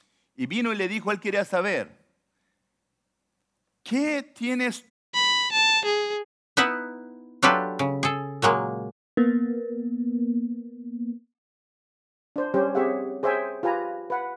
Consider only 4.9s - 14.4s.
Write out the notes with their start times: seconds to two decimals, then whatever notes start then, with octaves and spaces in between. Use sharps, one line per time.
5.15 B5
5.52 A5
5.85 G#4
6.57 B3 D#4 E4 B4 E5 F#5
7.43 F#3 D4 F4 G4 A4 B4
7.79 C#3
8.03 G#4 A4
8.42 A#2 F#3 G#3 A#3
9.17 A#3 B3
12.36 D4 C5
12.54 G3 C#4 G4 C5
12.75 C4 G4 G#4 C#5 E5 F#5
13.23 G#4 C5 C#5 E5 G5 G#5
13.63 F4 G4 B4 G#5 A#5
14.10 B4 F#5